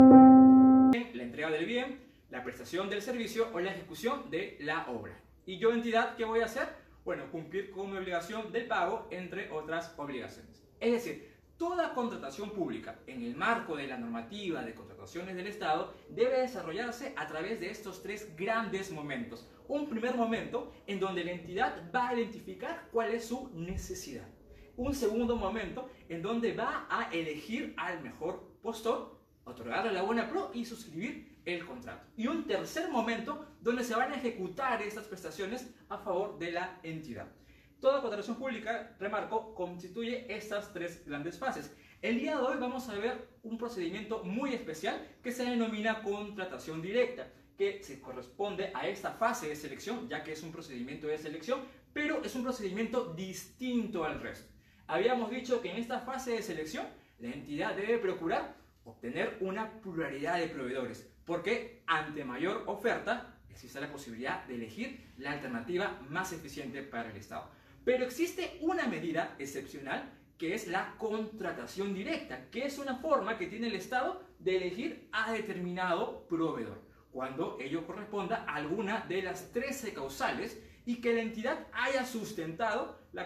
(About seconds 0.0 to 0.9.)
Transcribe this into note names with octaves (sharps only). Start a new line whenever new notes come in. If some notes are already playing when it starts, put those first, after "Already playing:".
Already playing: C4
C4